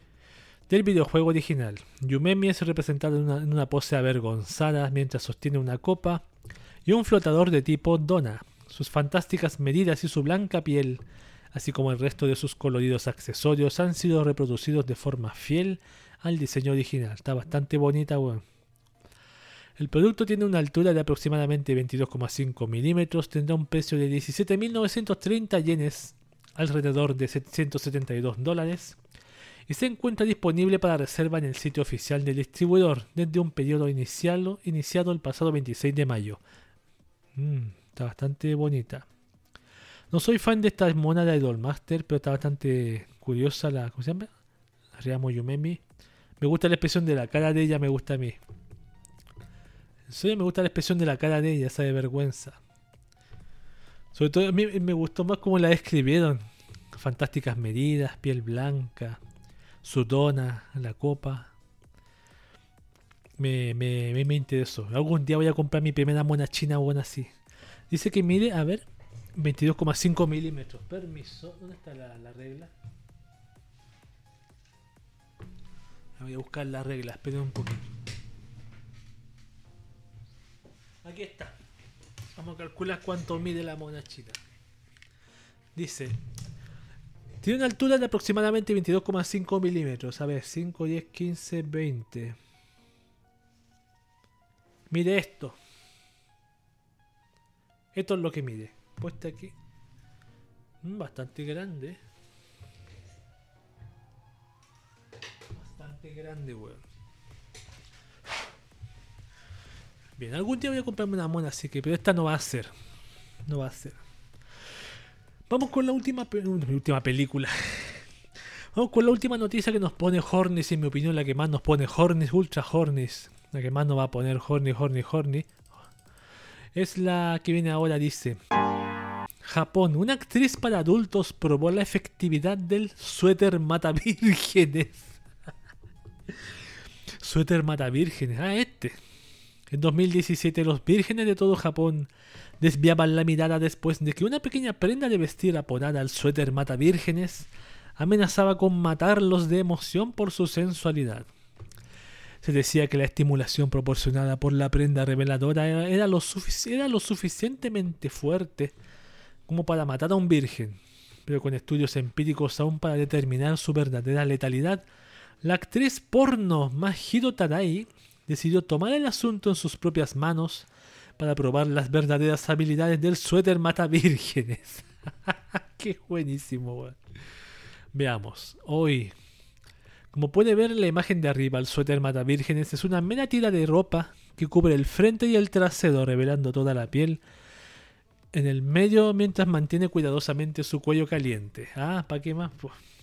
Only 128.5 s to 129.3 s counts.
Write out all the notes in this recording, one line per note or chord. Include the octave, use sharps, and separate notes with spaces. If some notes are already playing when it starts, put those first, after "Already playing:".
G2 G3 A#3 G#5 C6